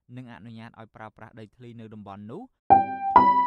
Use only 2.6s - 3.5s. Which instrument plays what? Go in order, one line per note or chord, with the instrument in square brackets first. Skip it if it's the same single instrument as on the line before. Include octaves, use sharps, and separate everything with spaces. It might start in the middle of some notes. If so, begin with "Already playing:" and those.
[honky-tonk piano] G5
B5